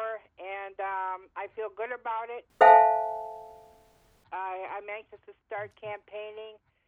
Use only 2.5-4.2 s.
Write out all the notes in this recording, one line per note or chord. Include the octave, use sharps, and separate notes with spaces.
A4 C5 E5 F5 G#5 A5